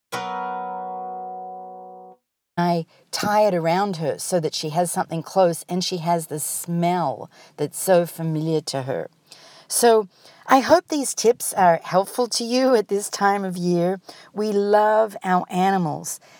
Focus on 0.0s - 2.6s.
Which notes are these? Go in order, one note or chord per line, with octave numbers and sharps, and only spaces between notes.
F#3 B3 A#4 B4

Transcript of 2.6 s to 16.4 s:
I tie it around her so that she has something close and she has the smell that's so familiar to her. So, I hope these tips are helpful to you at this time of year. We love our animals